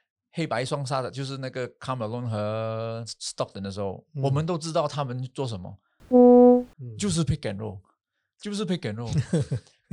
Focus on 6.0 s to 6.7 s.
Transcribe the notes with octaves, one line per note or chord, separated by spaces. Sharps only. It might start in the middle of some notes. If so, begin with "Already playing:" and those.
B3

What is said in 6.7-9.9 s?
就是 pick and roll，就是 pick and roll，